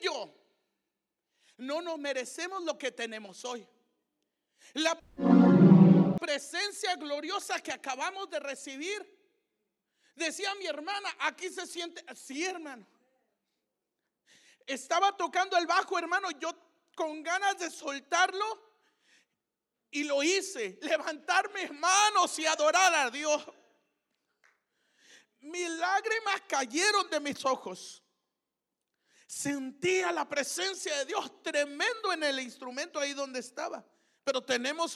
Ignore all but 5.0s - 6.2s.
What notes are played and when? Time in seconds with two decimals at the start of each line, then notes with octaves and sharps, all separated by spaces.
5.16 F#3 A#3 B3 C#4 F4
5.47 C#3 E3 F#3 G3